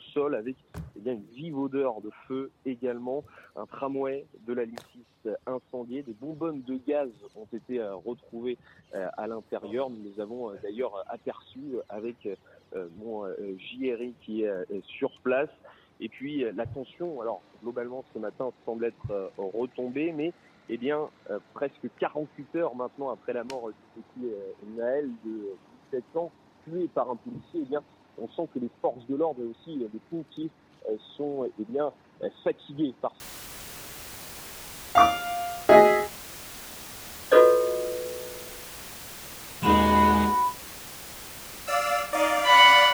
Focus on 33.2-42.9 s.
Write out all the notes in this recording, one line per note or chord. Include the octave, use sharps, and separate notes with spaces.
F5 D6
F#4 G#4 D#5 E5
F4 F#4 A4 B4 C#5 D#5
D#1 G#3 D#4 F#4 B5 E7
D5 F5 E6
D#4 D5 F5
F#5 B5